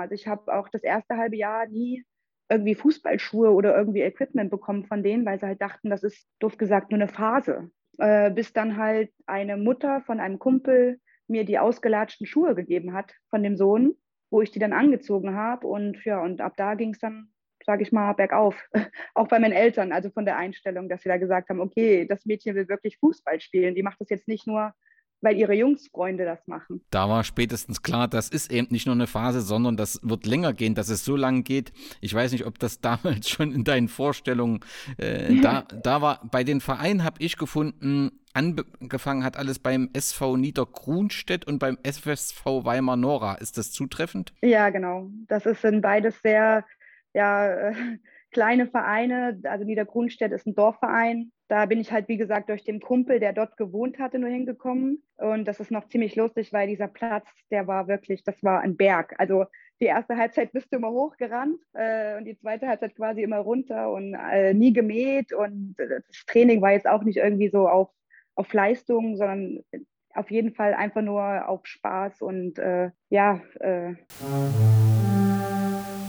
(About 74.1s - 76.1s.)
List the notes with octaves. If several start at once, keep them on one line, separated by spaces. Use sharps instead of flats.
C#3
A2
G3